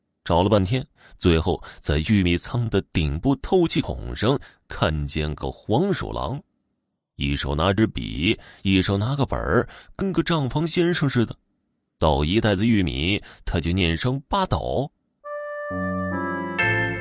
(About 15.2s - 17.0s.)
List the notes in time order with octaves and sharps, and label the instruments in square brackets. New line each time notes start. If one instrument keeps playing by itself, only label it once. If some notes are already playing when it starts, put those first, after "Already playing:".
[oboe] D5
[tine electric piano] F#2
[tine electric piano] F3 G3 C#4 [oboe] E4
[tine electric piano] A1 F3 F5 [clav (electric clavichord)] A4 C5